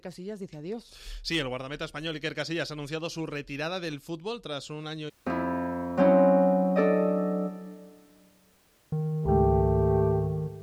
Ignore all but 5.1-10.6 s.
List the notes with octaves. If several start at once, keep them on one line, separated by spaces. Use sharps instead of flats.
F2 E4
F#3 C4 C#4 D#4 E4
D4 A4 D5 D#5
D#3
C#2 G#2 A3 G4